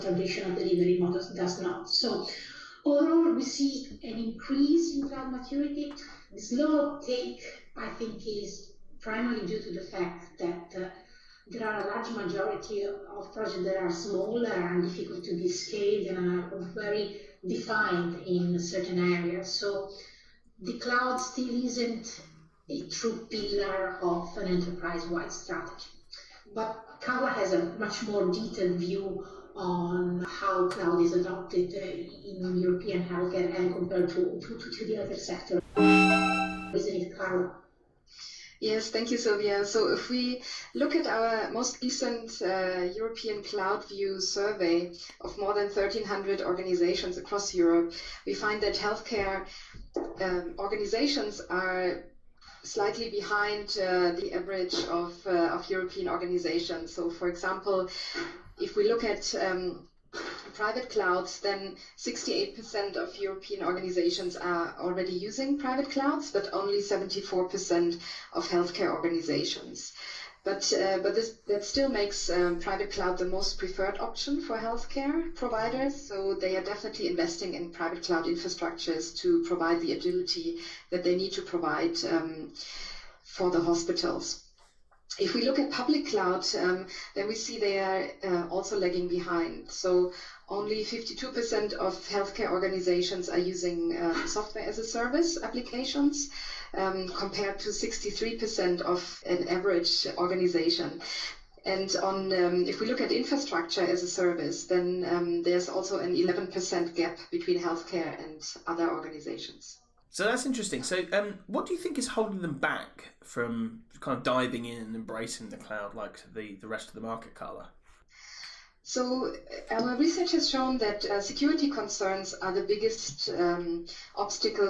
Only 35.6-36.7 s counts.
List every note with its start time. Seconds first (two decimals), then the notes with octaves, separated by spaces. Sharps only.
35.77 F#3 D#4 G#4 G5 E6
36.10 E5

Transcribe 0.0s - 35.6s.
traditional delivery models does not. So Overall, we see an increase in cloud maturity. The slow uptake, I think, is primarily due to the fact that uh, there are a large majority of projects that are smaller and difficult to be scaled and are very defined in certain areas. So the cloud still isn't a true pillar of an enterprise-wide strategy. But Carla has a much more detailed view on how cloud is adopted uh, in European healthcare and compared to, to, to the other sector,